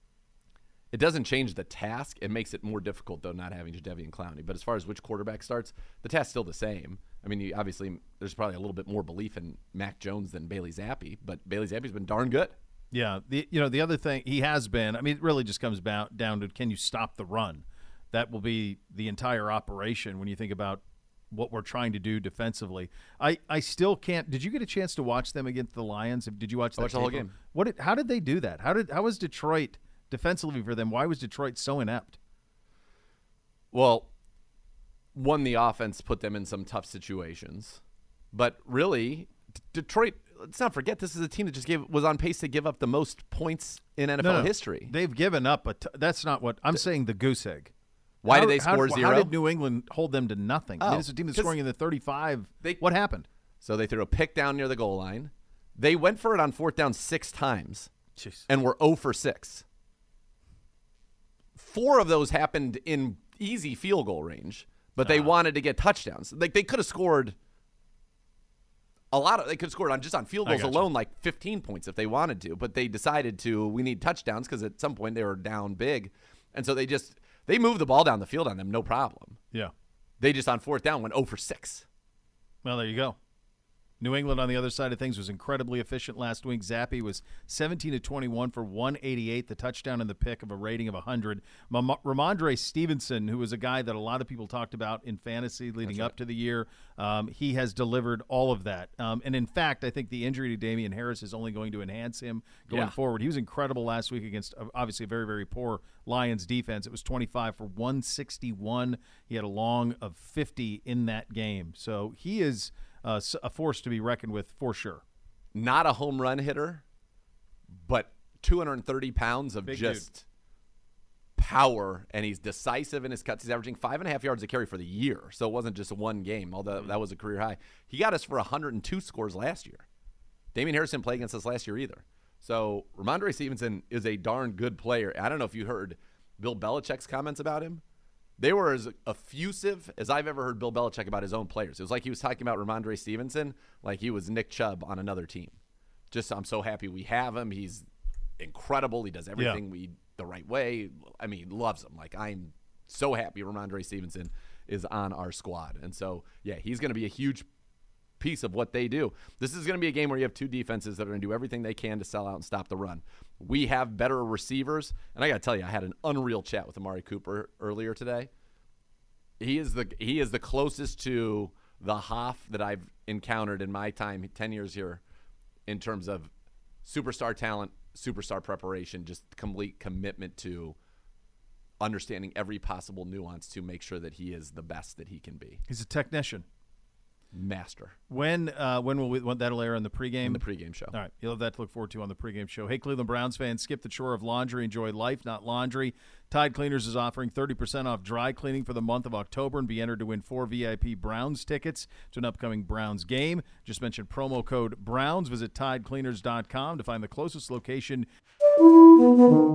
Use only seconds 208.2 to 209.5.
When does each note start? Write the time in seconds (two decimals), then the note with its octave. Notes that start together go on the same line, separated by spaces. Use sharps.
208.41 D5
208.59 E4
208.70 E4
208.98 B3
209.16 B3
209.29 D#3